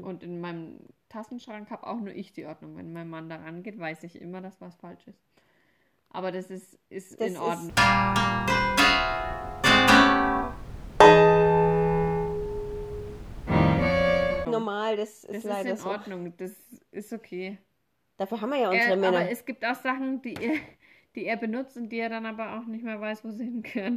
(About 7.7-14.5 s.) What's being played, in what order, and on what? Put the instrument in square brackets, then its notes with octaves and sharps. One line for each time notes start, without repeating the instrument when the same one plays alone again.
[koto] A#2 G3 A#3 F4 G#5
A#3
B4 C5
F4 F#4 G#4 E5 F5 G#5
A2 G#3 C4 F#4 C5 D5
A3 B3 C#4 G4 B4
[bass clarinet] E3 [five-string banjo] D#4 [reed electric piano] G#4 B5 [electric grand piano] A5
[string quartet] F2 A2 D#3 G3 D#4
F3 B3 C#5 D5